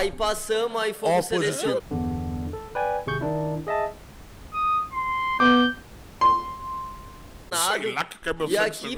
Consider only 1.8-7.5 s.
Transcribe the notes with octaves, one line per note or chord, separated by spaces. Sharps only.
G1 E2 D3
A4
B4 D5 G5 G#5
G#1 C3 G#4 C#6 G6
D#3 D4 E4
G#4 D#5 E5 A5
D#6
C6
B3 D6 G6
C6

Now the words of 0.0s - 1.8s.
Aí passamos, aí fomos positivo.